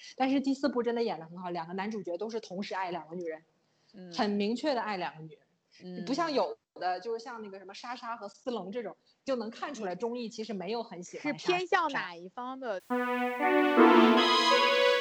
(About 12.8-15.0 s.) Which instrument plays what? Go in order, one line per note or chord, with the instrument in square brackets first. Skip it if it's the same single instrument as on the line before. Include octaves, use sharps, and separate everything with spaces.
[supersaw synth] B3
D4 F#4
A#3 B3 E4 F4 A4
B5 C6 D#6 G#6
B4 C#5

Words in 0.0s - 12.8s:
但是第四部真的演的很好，两个男主角都是同时爱两个女人，嗯，很明确的爱两个女人，嗯不像有的就是像那个什么莎莎和思龙这种，就能看出来钟意其实没有很喜是欢莎偏向哪一方的？